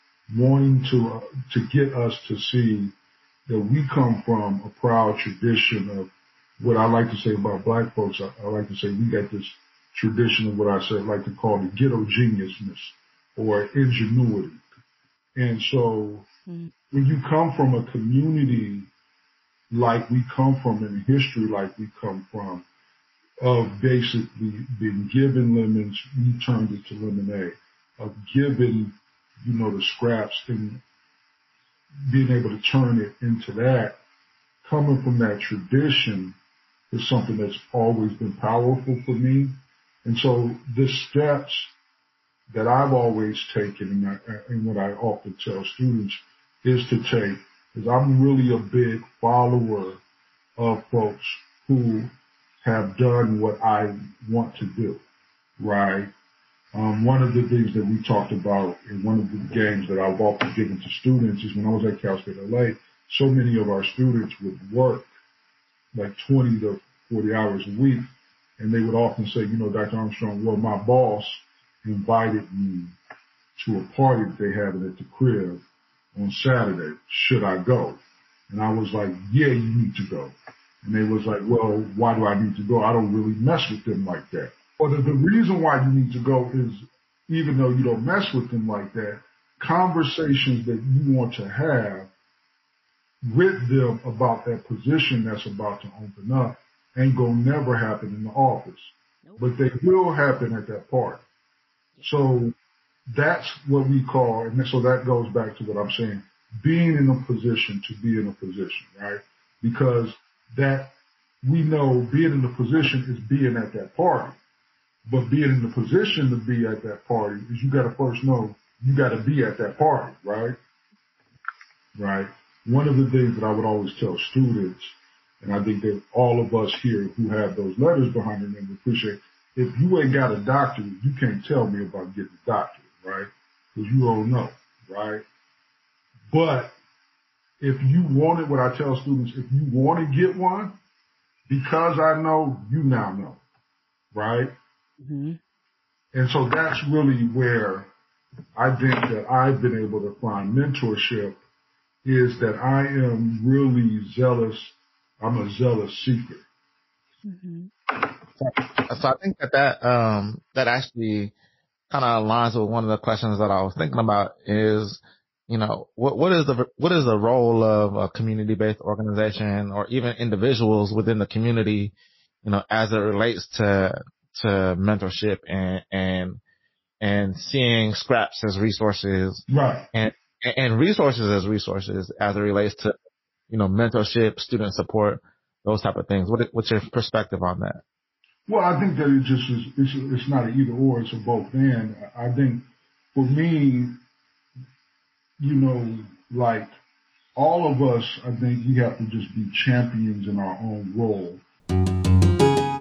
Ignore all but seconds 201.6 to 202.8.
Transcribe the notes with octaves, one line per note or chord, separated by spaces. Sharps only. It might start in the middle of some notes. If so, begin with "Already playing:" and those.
F#2
F#2
F#2
F3
C#3 G#4
C#3